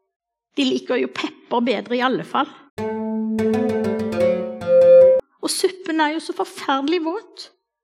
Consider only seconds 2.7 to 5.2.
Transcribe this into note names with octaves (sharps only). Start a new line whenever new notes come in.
A3
A3
B3
A3
G3
G3
F3
F#3
F3
F3
G3